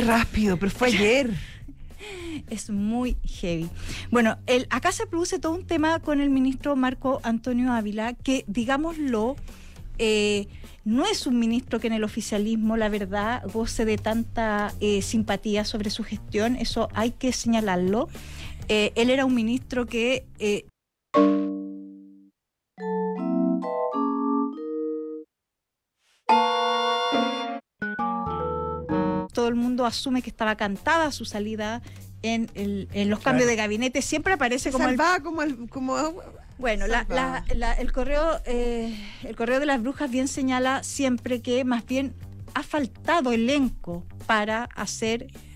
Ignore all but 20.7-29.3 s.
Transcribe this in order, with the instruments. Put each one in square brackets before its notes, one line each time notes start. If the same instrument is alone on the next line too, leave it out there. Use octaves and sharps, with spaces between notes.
[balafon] G3 D4 A#4 D5 C#6
[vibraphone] F#3 A4 A5
F#3 A#3 C4 E4 E5
B4 D#5 E5 G5 A5 C6
A#3 C#4 G#4 A5 D6
D#4 A#4
[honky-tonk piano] A#3 [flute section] B4 A#5 C#6 [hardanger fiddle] F5 [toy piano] A5
[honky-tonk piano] A#3 C4 C#4
[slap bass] G#3 [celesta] F#6
[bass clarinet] F#3 [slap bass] A#3 [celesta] G#5 D6
[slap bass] D#2 F3 [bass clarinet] A4
[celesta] B4
[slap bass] G1 D#2 G3 [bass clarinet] F#3 [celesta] D#4 A#4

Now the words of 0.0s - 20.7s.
rápido, pero fue ayer. Es muy heavy. Bueno, el, acá se produce todo un tema con el ministro Marco Antonio Ávila, que digámoslo, eh, no es un ministro que en el oficialismo, la verdad, goce de tanta eh, simpatía sobre su gestión, eso hay que señalarlo. Eh, él era un ministro que eh,